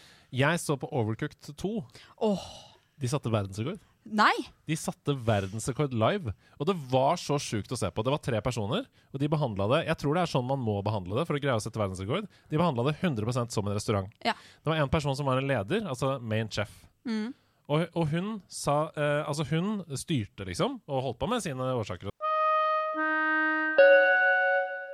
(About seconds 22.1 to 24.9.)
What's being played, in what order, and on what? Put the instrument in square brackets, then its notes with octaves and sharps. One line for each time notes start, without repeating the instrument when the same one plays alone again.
[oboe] D#5
D#4
[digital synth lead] C#5 [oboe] F#5